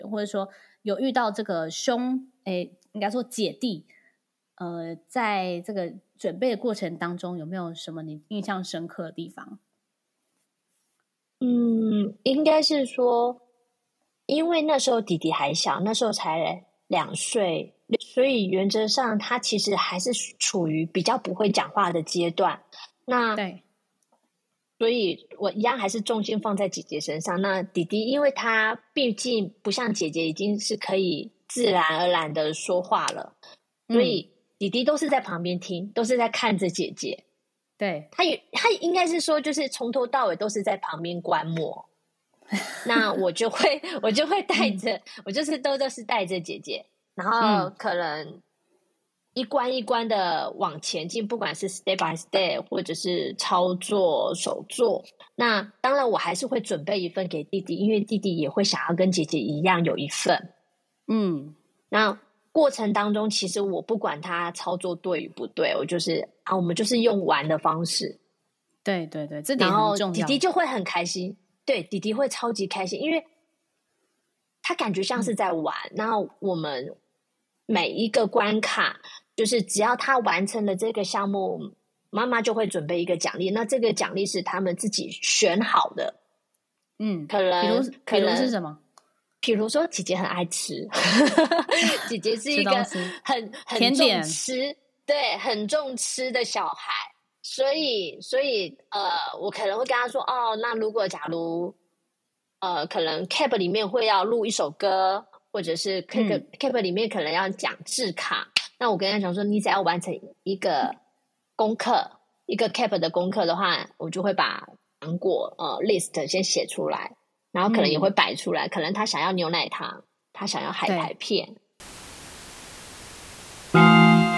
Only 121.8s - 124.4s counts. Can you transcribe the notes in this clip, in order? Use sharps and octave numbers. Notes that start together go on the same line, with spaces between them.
E3 A3 F#4 C5 F5 G#5 D#6 F6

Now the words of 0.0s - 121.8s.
或者说有遇到这个兄，哎，应该说姐弟，呃，在这个准备的过程当中，有没有什么你印象深刻的地方？嗯，应该是说，因为那时候弟弟还小，那时候才两岁，所以原则上他其实还是处于比较不会讲话的阶段。那对，所以我一样还是重心放在姐姐身上。那弟弟，因为他毕竟不像姐姐，已经是可以自然而然的说话了，所以弟弟都是在旁边听，都是在看着姐姐。对，他也，他应该是说，就是从头到尾都是在旁边观摩。那我就会，我就会带着，嗯、我就是都都是带着姐姐，然后可能 一关一关的往前进，不管是 step by step 或者是操作手作。那当然，我还是会准备一份给弟弟，因为弟弟也会想要跟姐姐一样有一份。嗯，那。过程当中，其实我不管他操作对与不对，我就是啊，我们就是用玩的方式。对对对，这点很重要。弟弟就会很开心，对，弟弟会超级开心，因为他感觉像是在玩。嗯、然后我们每一个关卡，就是只要他完成了这个项目，妈妈就会准备一个奖励。那这个奖励是他们自己选好的。嗯，可能，比如，可能是什么？比如说，姐姐很爱吃，姐姐是一个很很重吃，对，很重吃的小孩，所以，所以，呃，我可能会跟他说，哦，那如果假如，呃，可能 cap 里面会要录一首歌，或者是 cap、嗯、cap 里面可能要讲字卡，那我跟他讲说，你只要完成一个功课，一个 cap 的功课的话，我就会把 糖果呃 list 先写出来。然后可能也会摆出来，嗯、可能他想要牛奶糖，他想要海苔片，